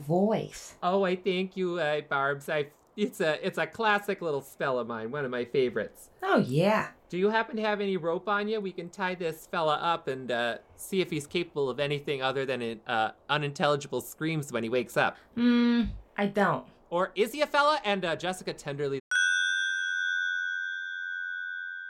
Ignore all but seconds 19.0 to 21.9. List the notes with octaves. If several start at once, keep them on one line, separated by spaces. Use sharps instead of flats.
F#6 G6